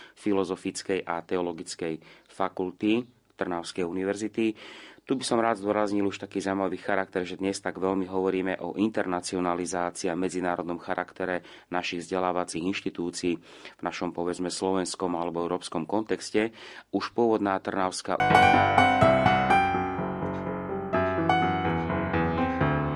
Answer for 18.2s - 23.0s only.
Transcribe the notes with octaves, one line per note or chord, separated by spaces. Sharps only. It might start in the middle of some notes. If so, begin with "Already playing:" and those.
Already playing: G1 F#5
G1 F#5
G5
G2
C4 F#5
C2 E5
C2 F#5
F#2 G5
F#2
F#1
F#1
F#1
G3
F#2 E5
E3
F#5
F#2
E2
F#1
E2
C4
D2